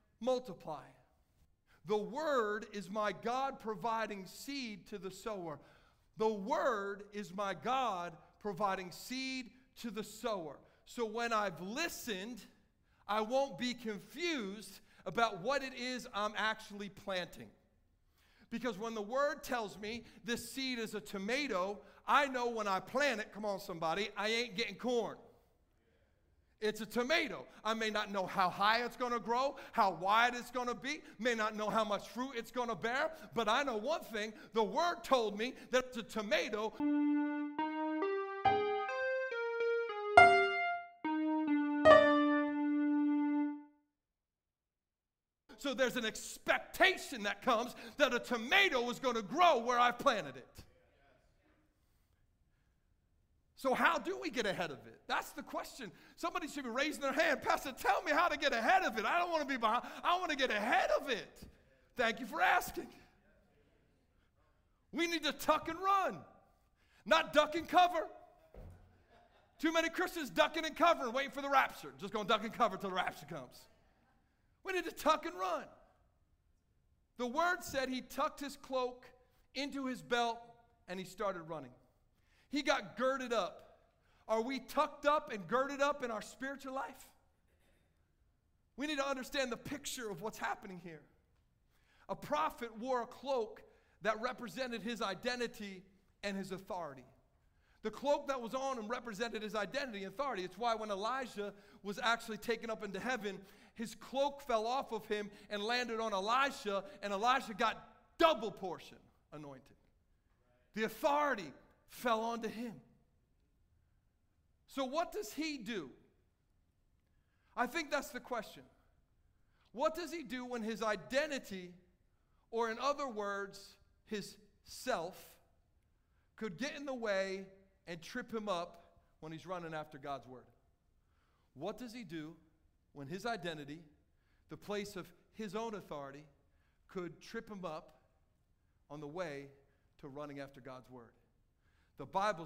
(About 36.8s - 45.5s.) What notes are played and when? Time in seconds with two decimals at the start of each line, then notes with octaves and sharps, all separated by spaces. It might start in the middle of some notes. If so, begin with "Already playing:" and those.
Already playing: D4
37.59 D#4
38.02 G4
38.45 G#4 G5
38.89 C5
39.31 A#4
39.60 A#4
39.89 G#4
40.17 G4 F5
41.04 D#4
41.47 D4
41.85 D#5
41.91 D5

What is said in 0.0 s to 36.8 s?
multiply. The word is my God providing seed to the sower. The word is my God providing seed to the sower. So when I've listened, I won't be confused about what it is I'm actually planting. Because when the word tells me this seed is a tomato, I know when I plant it, come on, somebody, I ain't getting corn. It's a tomato. I may not know how high it's going to grow, how wide it's going to be, may not know how much fruit it's going to bear, but I know one thing the word told me that it's a tomato,